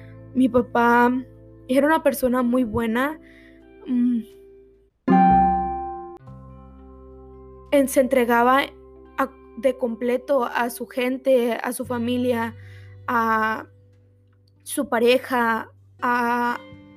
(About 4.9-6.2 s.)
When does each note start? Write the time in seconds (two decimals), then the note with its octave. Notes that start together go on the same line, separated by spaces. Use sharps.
5.08 F#3 C4 F4 G5
5.30 C2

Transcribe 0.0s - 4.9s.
Mi papá era una persona muy buena.